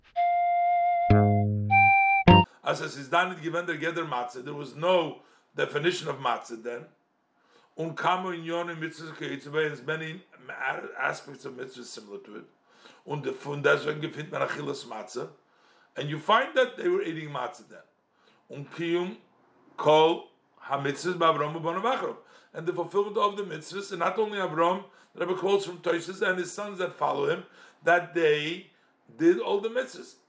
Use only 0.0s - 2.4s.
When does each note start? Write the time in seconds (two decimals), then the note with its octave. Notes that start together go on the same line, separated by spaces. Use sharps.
0.16 F5
1.10 G#2
1.70 G5
2.28 G2 F3 A#5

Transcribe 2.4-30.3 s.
As is given geder matzah. There was no definition of matzah then. Kamu in many aspects of mitzvah similar to it. Und von deswegen gefindt man achilles matzah. And you find that they were eating matzah then unkiyum kol hamitzvahs ba'Avram u'banavachrav, and the fulfillment of the mitzvahs, and not only Avram, the Rebbe quotes from Toshis and his sons that follow him, that they did all the mitzvahs.